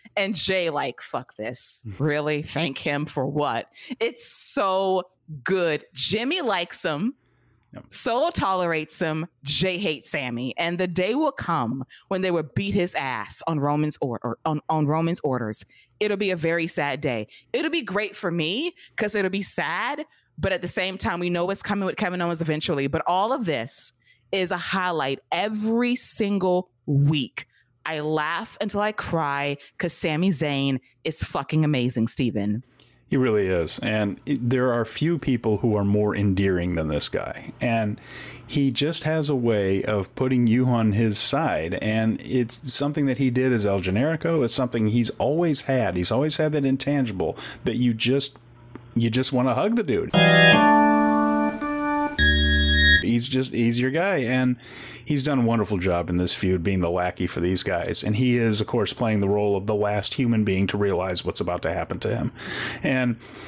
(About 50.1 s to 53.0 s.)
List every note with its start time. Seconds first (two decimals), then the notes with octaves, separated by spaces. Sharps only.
50.14 E3 F#3 G3 D#5 F5 G#6
50.53 A3 D4
51.61 D4
52.19 D2 G#6 A#6